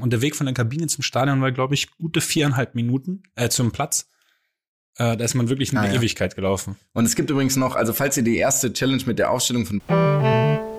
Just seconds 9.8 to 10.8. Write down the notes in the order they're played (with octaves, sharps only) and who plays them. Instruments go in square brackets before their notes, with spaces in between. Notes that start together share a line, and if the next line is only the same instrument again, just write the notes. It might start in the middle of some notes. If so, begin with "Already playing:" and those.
[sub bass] E3 [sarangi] G3
[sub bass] D3
[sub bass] C3 [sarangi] A3
[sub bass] B2
D3